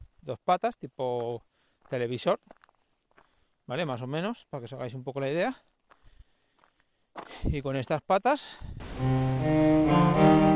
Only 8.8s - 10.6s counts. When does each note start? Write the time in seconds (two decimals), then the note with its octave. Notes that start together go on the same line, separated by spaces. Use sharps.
8.97 C3
9.42 D#3
9.87 D3 F3
10.17 D#3 G3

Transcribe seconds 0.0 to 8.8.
dos patas tipo televisor vale más o menos para que os hagáis un poco la idea. Y con estas patas